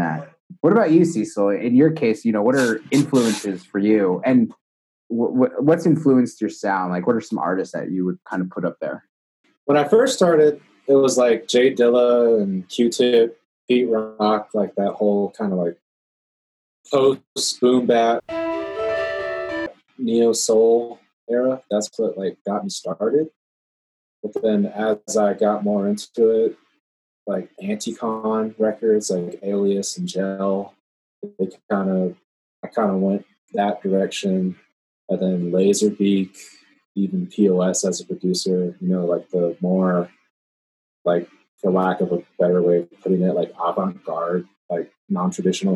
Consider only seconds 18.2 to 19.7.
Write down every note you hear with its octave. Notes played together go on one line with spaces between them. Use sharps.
E4 E5
G4
D5
A4
E5
D5
G4
F#4 E5
E4 D5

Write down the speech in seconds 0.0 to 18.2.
that. What about you, Cecil? In your case, you know, what are influences for you, and what, what's influenced your sound? Like, what are some artists that you would kind of put up there? When I first started, it was like Jay Dilla and Q-Tip, Pete Rock, like that whole kind of like post boom